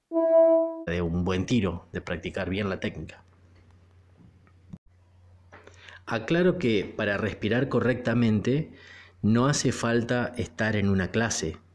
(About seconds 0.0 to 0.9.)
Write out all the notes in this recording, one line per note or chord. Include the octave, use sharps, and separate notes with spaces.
E4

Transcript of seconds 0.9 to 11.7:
de un buen tiro, de practicar bien la técnica. Aclaro que para respirar correctamente no hace falta estar en una clase